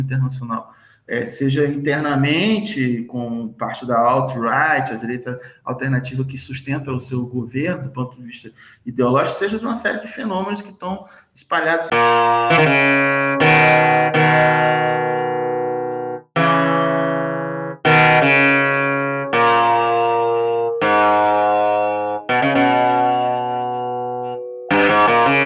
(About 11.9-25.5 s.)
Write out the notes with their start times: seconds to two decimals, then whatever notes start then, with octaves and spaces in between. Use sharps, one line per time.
11.92 A#2
12.50 E3
12.58 D#3
12.66 C#3
13.40 B2 D#3
14.14 B2 D#3
16.36 C#3 E3
17.85 B2 D#3
18.22 C#3
19.33 A#2
20.81 G#2
22.29 B2
22.42 C#3
22.55 B2
24.71 G2
24.89 G#2
25.08 A#2
25.26 C#3